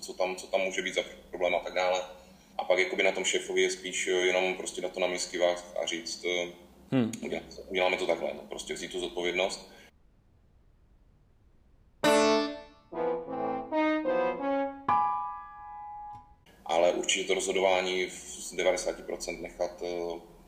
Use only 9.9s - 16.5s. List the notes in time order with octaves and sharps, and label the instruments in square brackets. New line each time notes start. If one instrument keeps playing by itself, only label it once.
[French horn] A3 [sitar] D4
[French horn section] F2 E3 F3 B3 E4 B4
A2 E3 C4
D#4
F3 F#3 B3 E4 C5
C#4
[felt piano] G#5 B5 D6